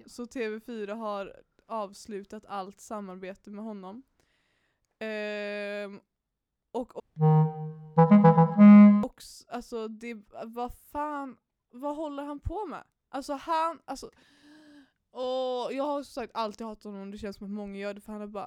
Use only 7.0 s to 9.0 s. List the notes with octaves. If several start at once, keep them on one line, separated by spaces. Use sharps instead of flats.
D#3
E3
G#3
E3
E3
G#3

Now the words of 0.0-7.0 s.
jag. Så TV4 har avslutat allt samarbete med honom. Ehm, och